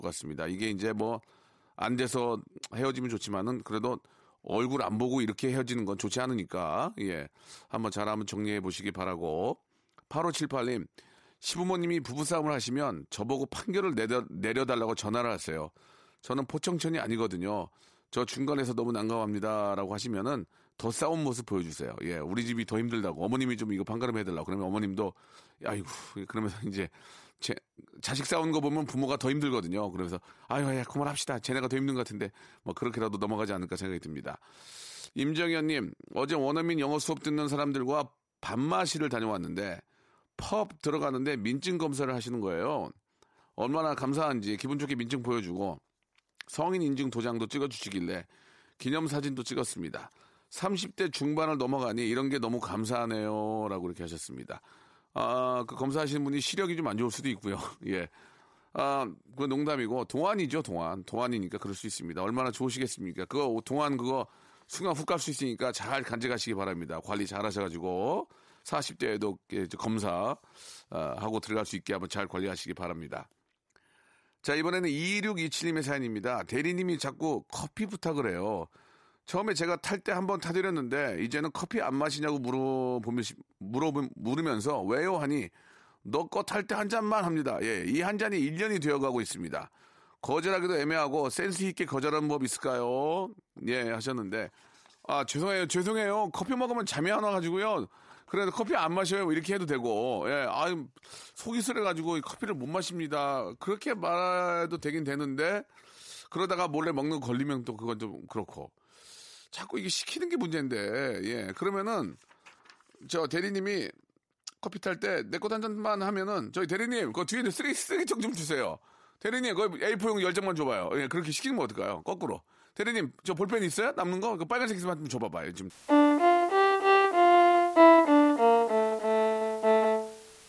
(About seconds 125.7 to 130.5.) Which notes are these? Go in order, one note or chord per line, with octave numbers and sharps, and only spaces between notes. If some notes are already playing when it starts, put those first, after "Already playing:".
D4
F4
G4
G4
F4
E4
D4
A#3
A3
A3
A3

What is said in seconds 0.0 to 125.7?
것 같습니다. 이게 이제 뭐안 돼서 헤어지면 좋지만은 그래도 얼굴 안 보고 이렇게 헤어지는 건 좋지 않으니까 예 한번 잘 한번 정리해 보시기 바라고 8578님 시부모님이 부부싸움을 하시면 저보고 판결을 내려, 내려달라고 전화를 하세요. 저는 포청천이 아니거든요. 저 중간에서 너무 난감합니다라고 하시면은 더 싸운 모습 보여주세요. 예, 우리 집이 더 힘들다고 어머님이 좀 이거 판가름 해달라고 그러면 어머님도 아이고 그러면서 이제 제 자식 싸우는 거 보면 부모가 더 힘들거든요. 그래서 아유 야 그만합시다. 쟤네가 더 힘든 것 같은데 뭐 그렇게라도 넘어가지 않을까 생각이 듭니다. 임정현님 어제 원어민 영어 수업 듣는 사람들과 밥마시를 다녀왔는데 펍 들어가는데 민증 검사를 하시는 거예요. 얼마나 감사한지 기분 좋게 민증 보여주고 성인 인증 도장도 찍어주시길래 기념 사진도 찍었습니다. 30대 중반을 넘어가니 이런 게 너무 감사하네요. 라고 이렇게 하셨습니다. 아, 그 검사하시는 분이 시력이 좀안 좋을 수도 있고요. 예. 아, 그 농담이고, 동안이죠, 동안. 동안이니까 그럴 수 있습니다. 얼마나 좋으시겠습니까? 그거, 동안 그거 순간 훅갈수 있으니까 잘 간직하시기 바랍니다. 관리 잘 하셔 가지고, 40대에도 검사, 아, 하고 들어갈 수 있게 한번 잘 관리하시기 바랍니다. 자, 이번에는 2627님의 사연입니다. 대리님이 자꾸 커피 부탁을 해요. 처음에 제가 탈때 한번 타드렸는데, 이제는 커피 안 마시냐고 물어보면, 물어, 물으면서, 왜요? 하니, 너거탈때한 잔만 합니다. 예, 이한 잔이 1년이 되어 가고 있습니다. 거절하기도 애매하고, 센스 있게 거절하는 법 있을까요? 예, 하셨는데, 아, 죄송해요, 죄송해요. 커피 먹으면 잠이 안 와가지고요. 그래도 커피 안 마셔요. 이렇게 해도 되고, 예, 아유, 속이 쓰려가지고 커피를 못 마십니다. 그렇게 말해도 되긴 되는데, 그러다가 몰래 먹는 거 걸리면 또 그건 좀 그렇고. 자꾸 이게 시키는 게 문제인데, 예, 그러면은, 저 대리님이 커피 탈때내것한 잔만 하면은, 저희 대리님, 그 뒤에 쓰레기, 쓰레기통 좀 주세요. 대리님, 그 A4용 10장만 줘봐요. 예, 그렇게 시키는 건 어떨까요? 거꾸로. 대리님, 저 볼펜 있어요? 남는 거? 그 빨간색 있으면 좀 줘봐봐요. 지금